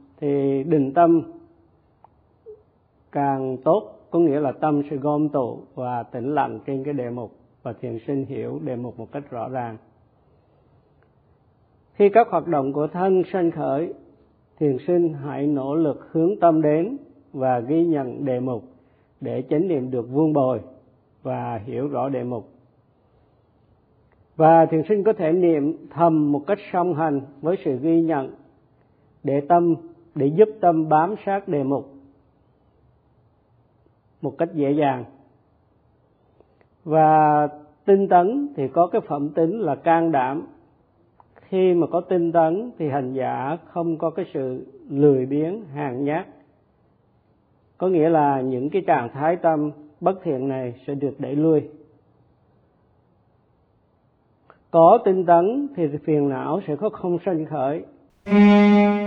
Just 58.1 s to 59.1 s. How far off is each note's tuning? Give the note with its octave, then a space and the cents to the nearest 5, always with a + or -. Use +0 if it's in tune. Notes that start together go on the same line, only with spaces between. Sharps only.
G#3 -20